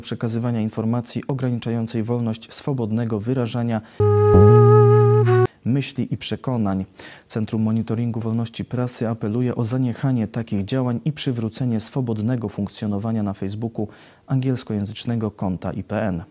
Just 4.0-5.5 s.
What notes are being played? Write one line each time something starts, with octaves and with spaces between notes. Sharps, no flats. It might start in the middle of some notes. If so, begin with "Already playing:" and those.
Already playing: G#2 G#4
F#2
G#2
A#2
F#4